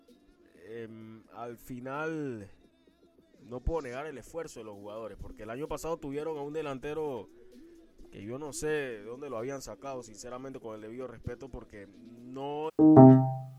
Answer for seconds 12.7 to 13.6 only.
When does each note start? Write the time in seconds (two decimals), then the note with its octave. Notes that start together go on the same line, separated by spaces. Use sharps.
12.79 D#3
12.96 C3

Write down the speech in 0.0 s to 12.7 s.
em, al final no puedo negar el esfuerzo de los jugadores, porque el año pasado tuvieron a un delantero que yo no sé dónde lo habían sacado, sinceramente, con el debido respeto, porque no